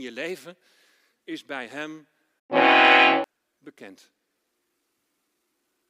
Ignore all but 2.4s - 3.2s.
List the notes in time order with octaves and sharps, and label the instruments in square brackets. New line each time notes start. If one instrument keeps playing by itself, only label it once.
[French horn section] B2 E3 C4 C#4 C#5